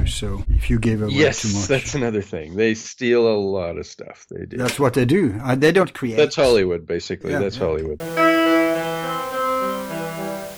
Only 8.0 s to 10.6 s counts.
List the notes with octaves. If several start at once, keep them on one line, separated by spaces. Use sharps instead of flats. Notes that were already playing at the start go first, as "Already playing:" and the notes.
Already playing: E3
E4
E3
E3
C4
C4
G3
E3
G3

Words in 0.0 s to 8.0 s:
So if you give away yes, too much, that's another thing. They steal a lot of stuff. They do. that's what they do. Uh, they don't create. That's Hollywood, basically. Yeah, that's yeah, Hollywood.